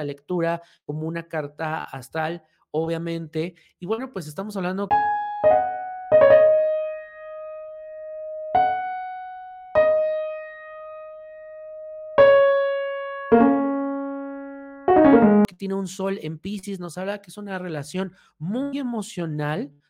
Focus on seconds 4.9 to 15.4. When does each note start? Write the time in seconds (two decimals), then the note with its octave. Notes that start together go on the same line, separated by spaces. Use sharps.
4.91 G#5
5.44 D#5
5.51 F#5
6.12 D#5
6.21 C#5
6.30 D#5
8.55 F#5
9.75 D#5
12.18 C#5
13.32 A#3
13.40 C#4
14.88 F#4
14.96 D#4
15.04 C#4
15.13 A#3
15.22 G#3